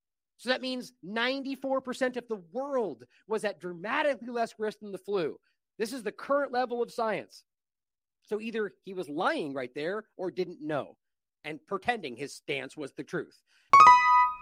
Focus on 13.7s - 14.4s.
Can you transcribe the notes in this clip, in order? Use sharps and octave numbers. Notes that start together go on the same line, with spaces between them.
C#6
D#6
B5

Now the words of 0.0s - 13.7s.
So that means 94% of the world was at dramatically less risk than the flu. This is the current level of science. So either he was lying right there or didn't know and pretending his stance was the truth.